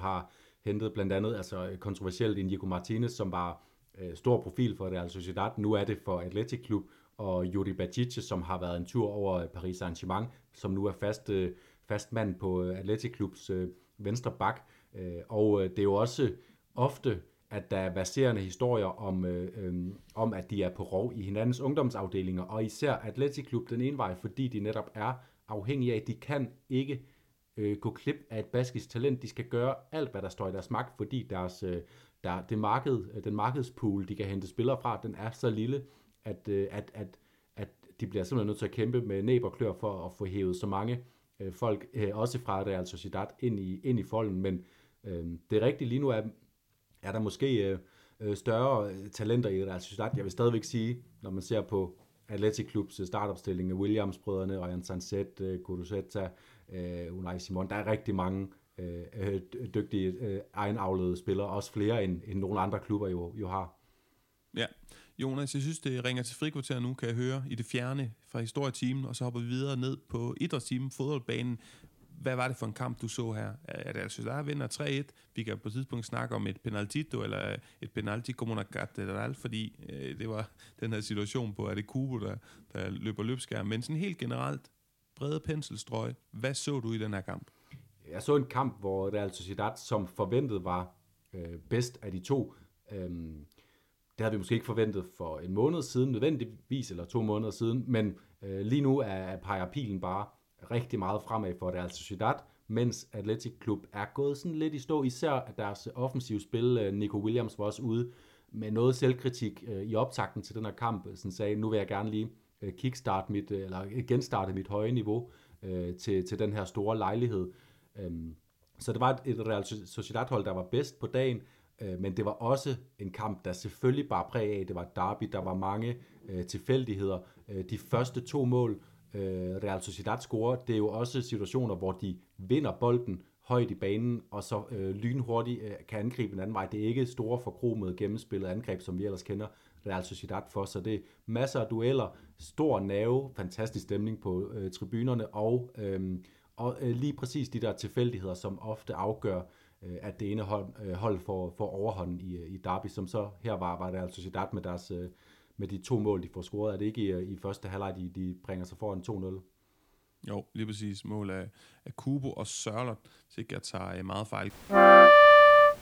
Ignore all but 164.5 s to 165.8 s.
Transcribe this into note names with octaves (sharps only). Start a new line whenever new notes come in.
G3 C4 F4 D5